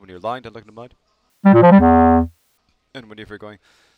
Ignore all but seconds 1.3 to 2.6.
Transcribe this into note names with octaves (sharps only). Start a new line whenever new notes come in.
G3
A#2
F3
G3
E2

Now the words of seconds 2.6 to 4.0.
And whenever you're going,